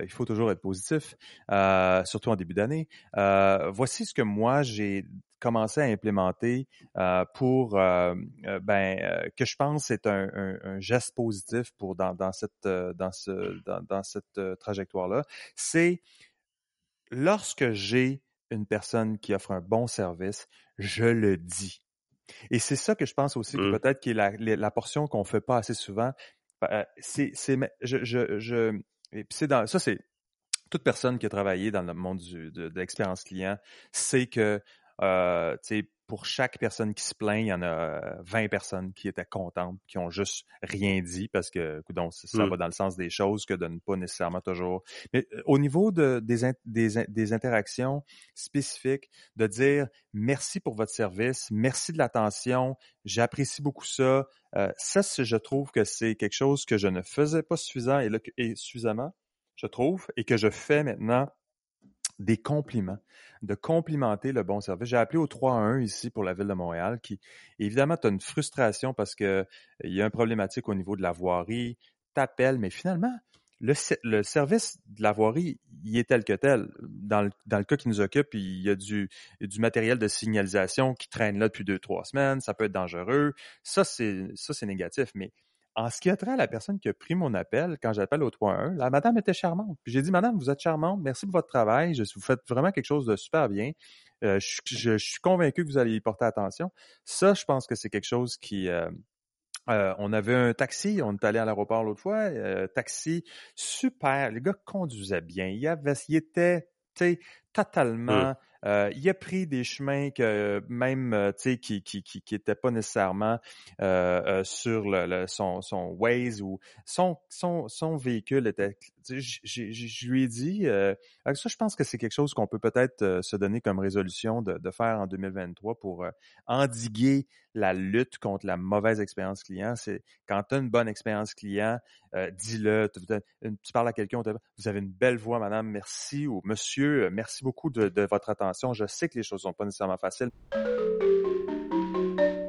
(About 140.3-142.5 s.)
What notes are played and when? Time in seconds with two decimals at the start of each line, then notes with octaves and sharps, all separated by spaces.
140.52 A3 C#5
140.65 B4
140.78 F#3 A4
141.01 F#3 G4
141.24 D4 F#4
141.48 A3 D4
141.71 F#3 E4
141.94 F#3 F#4
142.18 D4 D5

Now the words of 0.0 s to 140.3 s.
il faut toujours être positif, euh, surtout en début d'année. Euh, voici ce que moi j'ai commencé à implémenter euh, pour ben que je pense c'est un, geste positif pour dans, cette dans ce dans, dans cette trajectoire là c'est lorsque j'ai une personne qui offre un bon service je le dis et c'est ça que je pense aussi que mmh. peut-être qui est la, la portion qu'on fait pas assez souvent c'est c'est je je, je c'est dans ça c'est toute personne qui a travaillé dans le monde du, de, de l'expérience client sait que euh, pour chaque personne qui se plaint, il y en a 20 euh, personnes qui étaient contentes, qui ont juste rien dit parce que donc ça mm. va dans le sens des choses que de ne pas nécessairement toujours. Mais euh, au niveau de, des, des, des interactions spécifiques, de dire merci pour votre service, merci de l'attention, j'apprécie beaucoup ça. Euh, ça, je trouve que c'est quelque chose que je ne faisais pas suffisant et, là, et suffisamment, je trouve, et que je fais maintenant des compliments, de complimenter le bon service. J'ai appelé au 3-1 ici pour la ville de Montréal qui, évidemment, tu as une frustration parce que il y a une problématique au niveau de la voirie, t'appelles, mais finalement, le, service de la voirie, il est tel que tel. Dans le, dans le cas qui nous occupe, il y a du, du matériel de signalisation qui traîne là depuis deux, trois semaines. Ça peut être dangereux. Ça, c'est ça, c'est négatif. Mais en ce qui a trait à la personne qui a pris mon appel, quand j'appelle au 3-1, la madame était charmante. Puis j'ai dit, madame, vous êtes charmante, merci pour votre travail, je, vous faites vraiment quelque chose de super bien. Euh, je, suis convaincu que vous allez y porter attention. Ça, je pense que c'est quelque chose qui... Euh, euh, on avait un taxi, on est allé à l'aéroport l'autre fois, taxi super, les gars conduisaient bien, il y avait, il était totalement. Euh, il a pris des chemins que même, euh, tu sais, qui qui qui qui étaient pas nécessairement euh, sur le, son son Waze ou son son son véhicule était. Je lui ai dit. avec ça, je pense que c'est quelque chose qu'on peut peut-être se donner comme résolution de, de faire en 2023 pour endiguer la lutte contre la mauvaise expérience client. C'est quand tu as une bonne expérience client, dis-le. Tu, parles à quelqu'un, vous avez une belle voix, madame, merci ou monsieur, merci beaucoup de, votre attention. Je sais que les choses sont pas nécessairement faciles.